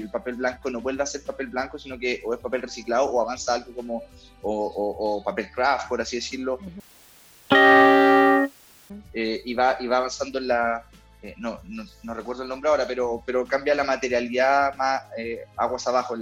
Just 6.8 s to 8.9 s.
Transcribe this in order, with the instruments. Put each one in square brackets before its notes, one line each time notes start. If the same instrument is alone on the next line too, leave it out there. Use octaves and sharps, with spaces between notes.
[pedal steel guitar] C#4 D#5 [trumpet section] G4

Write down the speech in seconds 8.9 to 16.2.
eh, y, va, y va avanzando en la... Eh, no, no, recuerdo el nombre ahora, pero, pero cambia la materialidad más eh, aguas abajo en